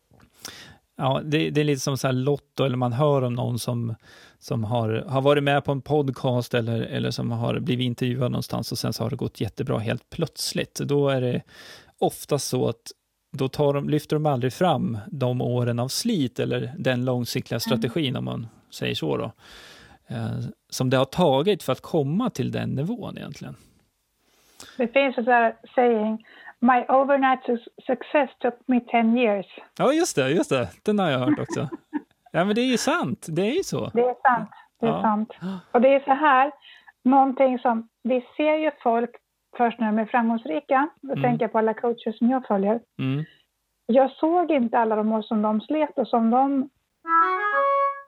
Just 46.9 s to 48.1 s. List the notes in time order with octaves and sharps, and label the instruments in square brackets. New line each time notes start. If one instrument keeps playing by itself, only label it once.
[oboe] E4
F#4
G#4
C#5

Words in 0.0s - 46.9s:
Ja, det, det, är lite som så här Lotto, eller man hör om någon som, som har, har varit med på en podcast eller, eller som har blivit intervjuad någonstans och sen så har det gått jättebra helt plötsligt. Då är det ofta så att då tar de, lyfter de aldrig fram de åren av slit eller den långsiktiga strategin, mm. om man säger så. Då eh, som det har tagit för att komma till den nivån egentligen. Det finns en sån saying, My overnight success took me 10 years. Ja, just det, just det. Den har jag hört också. ja, men det är ju sant. Det är ju så. Det är sant. Det är ja. sant. Och det är så här, någonting som, vi ser ju folk först när de är framgångsrika. Då mm. tänker jag på alla coacher som jag följer. Mm. Jag såg inte alla de år som de slet och som de